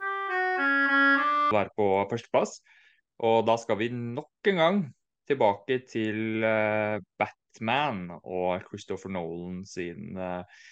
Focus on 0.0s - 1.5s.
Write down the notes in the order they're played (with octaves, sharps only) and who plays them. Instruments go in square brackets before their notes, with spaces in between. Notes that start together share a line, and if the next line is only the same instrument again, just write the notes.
[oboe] G4
F#4
C#4
C#4
D4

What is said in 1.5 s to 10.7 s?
å være på førsteplass. Og da skal vi nok en gang tilbake til uh, Batman og Christopher Nolan sin uh,